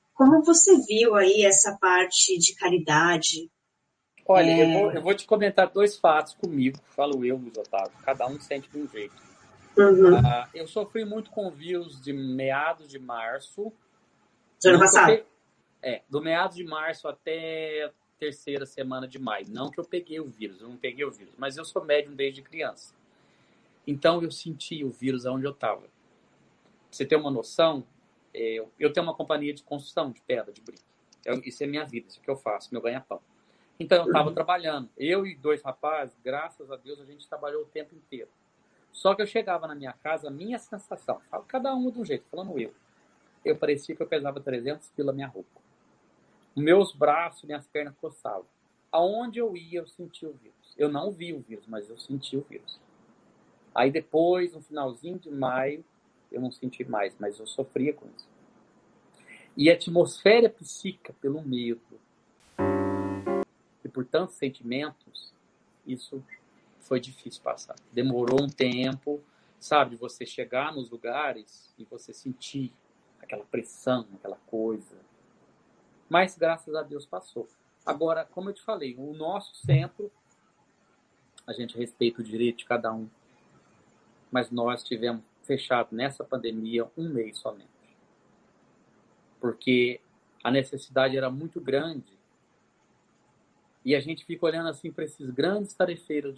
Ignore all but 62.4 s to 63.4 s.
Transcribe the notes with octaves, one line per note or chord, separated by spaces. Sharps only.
G2 G3 C#4 F4
G3 C#4 F4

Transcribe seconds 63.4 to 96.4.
e por tantos sentimentos, isso foi difícil passar. Demorou um tempo, sabe, de você chegar nos lugares e você sentir aquela pressão, aquela coisa. Mas graças a Deus passou. Agora, como eu te falei, o nosso centro, a gente respeita o direito de cada um, mas nós tivemos fechado nessa pandemia um mês somente. Porque a necessidade era muito grande. E a gente fica olhando assim para esses grandes tarefeiros